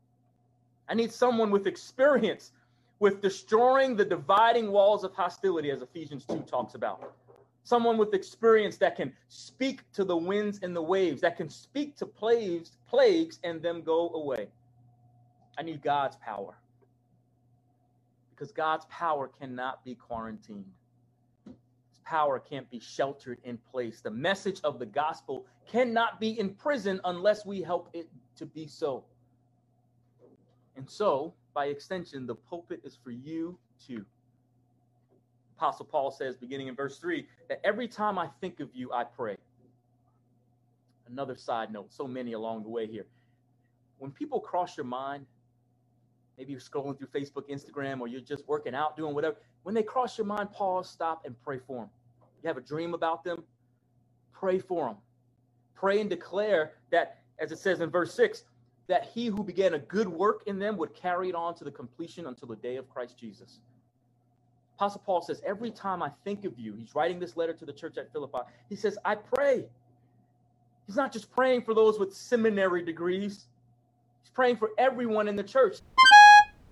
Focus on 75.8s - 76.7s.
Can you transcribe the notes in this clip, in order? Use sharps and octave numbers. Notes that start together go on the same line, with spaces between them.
C6
G6
G#5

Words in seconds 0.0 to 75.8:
I need someone with experience with destroying the dividing walls of hostility, as Ephesians 2 talks about someone with experience that can speak to the winds and the waves, that can speak to plagues, plagues and them go away. I need God's power. Because God's power cannot be quarantined. Power can't be sheltered in place. The message of the gospel cannot be in prison unless we help it to be so. And so, by extension, the pulpit is for you too. Apostle Paul says, beginning in verse 3, that every time I think of you, I pray. Another side note, so many along the way here. When people cross your mind, maybe you're scrolling through Facebook, Instagram, or you're just working out, doing whatever, when they cross your mind, pause, stop, and pray for them. You have a dream about them, pray for them. Pray and declare that as it says in verse 6, that he who began a good work in them would carry it on to the completion until the day of Christ Jesus. Apostle Paul says, Every time I think of you, he's writing this letter to the church at Philippi. He says, I pray. He's not just praying for those with seminary degrees, he's praying for everyone in the church.